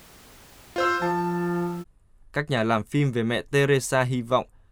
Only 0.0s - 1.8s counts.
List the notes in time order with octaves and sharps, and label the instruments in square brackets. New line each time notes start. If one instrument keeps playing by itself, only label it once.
[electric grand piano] F4 C5 E6
[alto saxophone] F3 [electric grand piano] A5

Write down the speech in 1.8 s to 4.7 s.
Các nhà làm phim về mẹ Teresa hy vọng